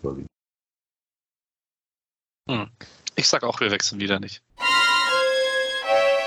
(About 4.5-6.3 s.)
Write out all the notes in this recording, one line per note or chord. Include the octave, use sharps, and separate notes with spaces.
B5 C6 F6 A#6
C5 G#6
C#5 E5 G5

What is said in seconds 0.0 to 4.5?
Quasi. Ich sag auch, wir wechseln wieder nicht.